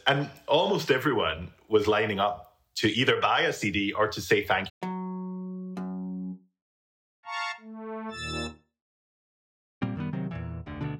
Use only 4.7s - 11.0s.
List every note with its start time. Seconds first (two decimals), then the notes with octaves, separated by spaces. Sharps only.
4.83 F#3
5.77 F#2
7.26 F5 A5 A#5 C#6
7.60 A3
8.11 D#2 A#2 E6 A6
9.82 A#2 G3 A#3 C4
9.95 F#2 D#3 G3 B3
10.13 C3 D#3 F#3 C4
10.31 E2 A#2 E3
10.66 F1 D2 D3
10.81 D2 B2 D3 D4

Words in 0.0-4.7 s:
And almost everyone was lining up to either buy a CD or to say thank